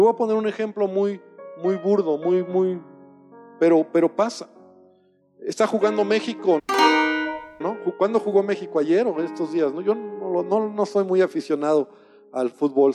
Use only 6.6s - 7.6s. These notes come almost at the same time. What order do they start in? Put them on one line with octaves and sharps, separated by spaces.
G4 B4 D#4 A#4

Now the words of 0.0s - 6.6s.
voy a poner un ejemplo muy, muy burdo, muy, muy, pero, pero pasa. Está jugando México,